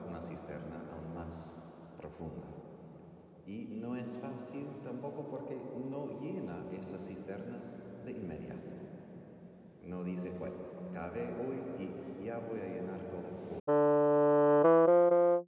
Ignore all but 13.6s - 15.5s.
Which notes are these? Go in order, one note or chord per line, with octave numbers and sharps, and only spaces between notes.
D3
E3
F3
F3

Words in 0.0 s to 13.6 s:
una cisterna aún más profunda. Y no es fácil tampoco porque no llena esas cisternas de inmediato. No dice, bueno, cavé hoy y ya voy a llenar todo